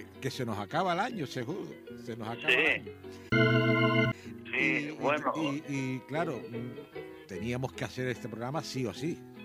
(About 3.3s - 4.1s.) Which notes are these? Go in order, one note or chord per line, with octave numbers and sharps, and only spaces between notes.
B2 A3 E4 C6 F6 F#6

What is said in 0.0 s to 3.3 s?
que, se nos acaba el año, seguro, se nos acaba el año.